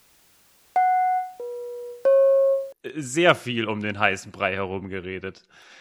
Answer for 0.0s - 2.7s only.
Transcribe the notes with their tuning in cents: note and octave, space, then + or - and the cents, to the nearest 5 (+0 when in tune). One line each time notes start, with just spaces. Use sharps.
F#5 -5
B4 -35
C#5 -35